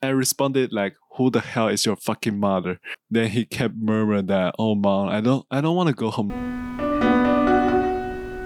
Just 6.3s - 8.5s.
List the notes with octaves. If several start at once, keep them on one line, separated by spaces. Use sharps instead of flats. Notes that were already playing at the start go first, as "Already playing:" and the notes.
Already playing: B3
D4
B3
D4
F#4
F#4